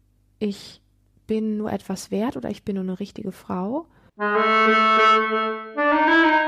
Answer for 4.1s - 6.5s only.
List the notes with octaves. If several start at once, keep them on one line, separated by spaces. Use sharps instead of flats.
G#3
A3
A3
A3
A3
D4
D#4
E4
D#4